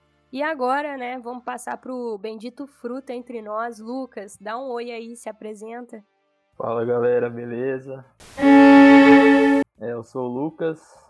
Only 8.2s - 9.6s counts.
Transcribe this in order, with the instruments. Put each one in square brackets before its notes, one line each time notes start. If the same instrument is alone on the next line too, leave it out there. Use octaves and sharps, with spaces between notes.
[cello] C#4 A4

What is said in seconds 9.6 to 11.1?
É, eu sou o Lucas,